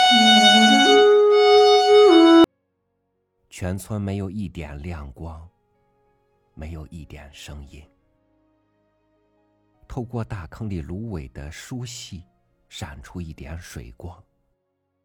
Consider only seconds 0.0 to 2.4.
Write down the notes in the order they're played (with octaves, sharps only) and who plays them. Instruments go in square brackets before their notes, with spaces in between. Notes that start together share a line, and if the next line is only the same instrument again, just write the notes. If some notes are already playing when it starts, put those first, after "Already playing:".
Already playing: [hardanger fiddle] F#5
[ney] B3
A3
G#3
A3
C#4
G#4
[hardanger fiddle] F#5
[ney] G#4
E4